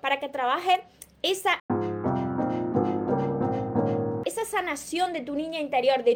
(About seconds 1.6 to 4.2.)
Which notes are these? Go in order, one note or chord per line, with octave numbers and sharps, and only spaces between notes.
G#2 F3 G#3
F2 C3 G3
A#2 F3 C4 D#4
G#1 G#2 F3
C#2 C#3 G3 A#3
A#1 G#2 F3 C4
A#1 G#2 D#3 A#3 C#4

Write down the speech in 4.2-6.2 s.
esa, sanación de tu niña interior, de